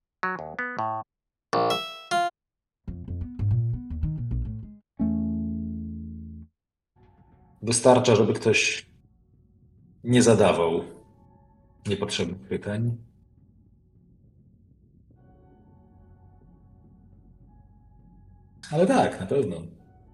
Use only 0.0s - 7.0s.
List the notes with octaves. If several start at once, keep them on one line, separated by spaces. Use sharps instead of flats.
F#3
D#2
B3
A2
A#1
E5
F4
F2
F2
B3
G#2
A#2
B3
D#2
D#3
A#2
A#1
A2
G#3
E2 A3 C#4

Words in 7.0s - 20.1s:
wystarcza, żeby ktoś nie zadawał niepotrzebnych pytań. Ale tak, na pewno.